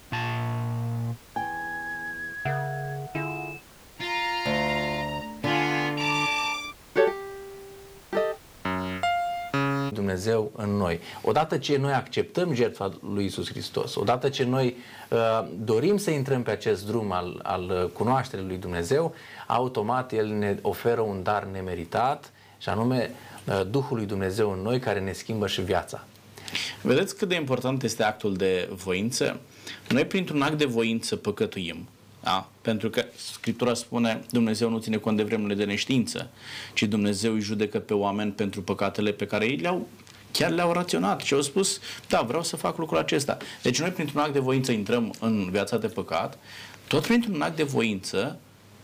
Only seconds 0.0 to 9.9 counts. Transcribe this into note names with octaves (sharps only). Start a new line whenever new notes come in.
A#2 A5
E2 G2 G5 G#5 G#6
C#3 A#4 D5 E5 F#5
D3 E4 F4 G#4 E7
F4 A#5
D2
D3 B3 F4 G#5
A5 A#5 D6
F#4 G4 A4 C#5
G4
G4 A4 D#5
F#2
F5
C#3